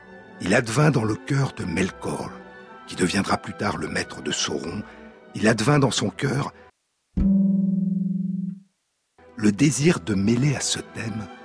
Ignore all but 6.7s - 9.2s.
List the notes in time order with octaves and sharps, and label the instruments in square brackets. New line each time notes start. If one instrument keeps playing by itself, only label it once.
[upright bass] F3 G3